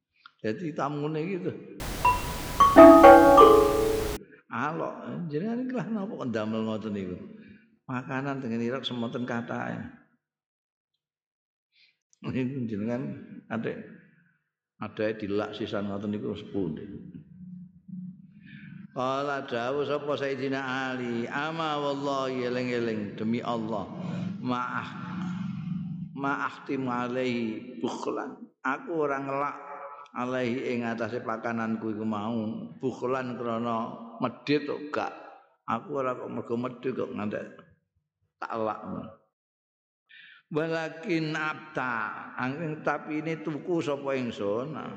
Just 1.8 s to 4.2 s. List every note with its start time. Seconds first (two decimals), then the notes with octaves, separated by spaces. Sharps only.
2.05 B5
2.60 C#6
2.76 C#4 D4 E4 E5 G#5 D#6
3.03 B4 C#5 G5 G#5 C#6
3.37 G#4 A4 C6 D6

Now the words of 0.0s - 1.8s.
Jadi tamune gitu.